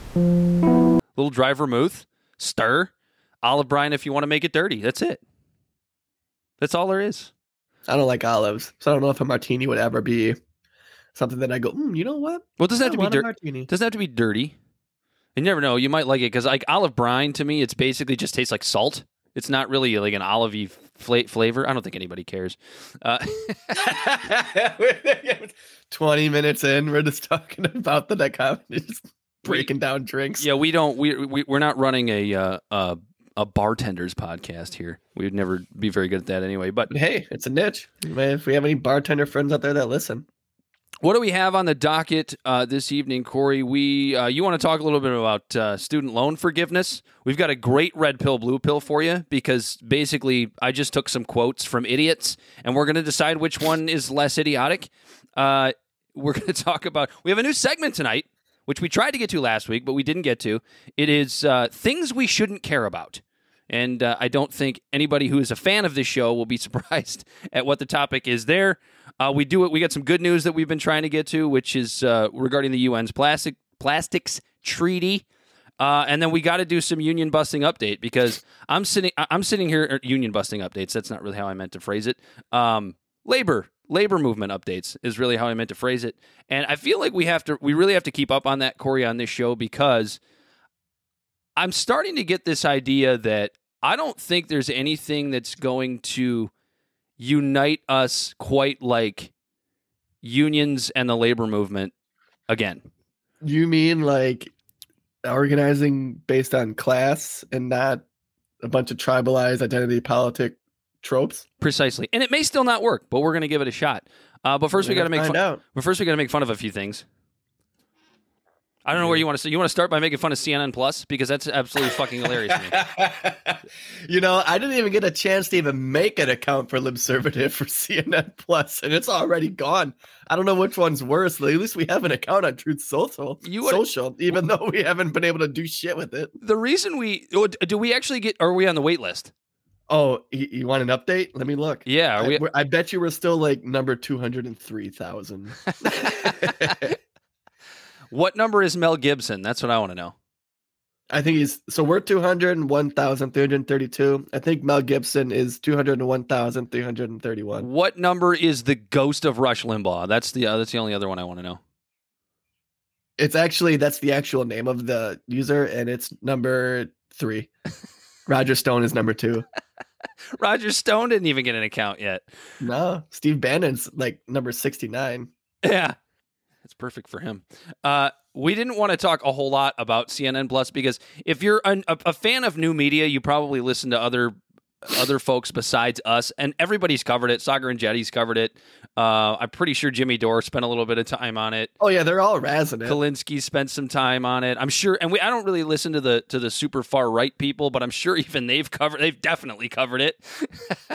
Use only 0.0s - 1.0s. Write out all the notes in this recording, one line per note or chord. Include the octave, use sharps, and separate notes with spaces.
F3
B3 E4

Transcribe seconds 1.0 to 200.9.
little dry vermouth, stir, olive brine if you want to make it dirty. That's it. That's all there is. I don't like olives, so I don't know if a martini would ever be something that I go, mm, you know what? Well, it doesn't I have to be dirty. Doesn't have to be dirty. You never know. You might like it because like olive brine to me, it's basically just tastes like salt. It's not really like an olivey Fla- flavor. I don't think anybody cares. Uh, 20 minutes in, we're just talking about the dichotomy, just breaking down drinks. yeah, we don't. We, we we're not running a uh, uh, a bartenders podcast here. We would never be very good at that anyway. But hey, it's a niche. Man, If we have any bartender friends out there that listen, What do we have on the docket uh, this evening, Corey? We uh, you want to talk a little bit about uh, student loan forgiveness? We've got a great red pill, blue pill for you because basically I just took some quotes from idiots, and we're going to decide which one is less idiotic. Uh, we're going to talk about. We have a new segment tonight, which we tried to get to last week, but we didn't get to. It is uh, things we shouldn't care about. And uh, I don't think anybody who is a fan of this show will be surprised at what the topic is there. Uh, we do it. We got some good news that we've been trying to get to, which is uh, regarding the UN's plastic plastics treaty. Uh, and then we got to do some union busting update because I'm sitting. I'm sitting here. er, Union busting updates. That's not really how I meant to phrase it. Um, labor labor movement updates is really how I meant to phrase it. And I feel like we have to. We really have to keep up on that, Corey, on this show because I'm starting to get this idea that I don't think there's anything that's going to unite us quite like unions and the labor movement again. you mean like organizing based on class and not a bunch of tribalized identity politic tropes? Precisely. And it may still not work, but we're going to give it a shot. Uh, but first, we got to make fun. out. But first, we got to make fun of a few things. I don't know where you want to start. You want to start by making fun of CNN Plus because that's absolutely fucking hilarious to me. you know, I didn't even get a chance to even make an account for Libservative for CNN Plus, and it's already gone. I don't know which one's worse. At least we have an account on Truth Social, You Social, even though we haven't been able to do shit with it. The reason we oh, do we actually get? Are we on the wait list? Oh, you, you want an update? Let me look. Yeah. Are I, I bet you we're still like number two hundred and three thousand. what number is Mel Gibson? That's what I want to know. I think he's so we're two hundred and one thousand three hundred thirty-two. I think Mel Gibson is two hundred and one thousand three hundred and thirty-one. What number is the ghost of Rush Limbaugh? That's the uh, that's the only other one I want to know. It's actually that's the actual name of the user, and it's number three. Roger Stone is number two. Roger Stone didn't even get an account yet. No, Steve Bannon's like number sixty-nine. Yeah. That's perfect for him. Uh, we didn't want to talk a whole lot about CNN Plus because if you're an, a, a fan of new media, you probably listen to other other folks besides us, and everybody's covered it. Saagar Enjeti's covered it. Uh, I'm pretty sure Jimmy Dore spent a little bit of time on it. Oh yeah, they're all razzing it. Kulinski spent some time on it. I'm sure, and we I don't really listen to the to the super far right people, but I'm sure even they've covered. They've definitely covered it.